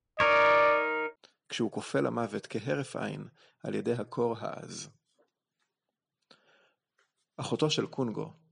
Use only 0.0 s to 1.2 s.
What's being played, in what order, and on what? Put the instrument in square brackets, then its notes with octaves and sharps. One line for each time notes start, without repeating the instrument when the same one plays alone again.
[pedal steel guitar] D#4 A#4 C#5 [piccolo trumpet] D5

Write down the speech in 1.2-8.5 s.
כשהוא כופה למוות כהרף עין על ידי הקור העז. אחותו של קונגו,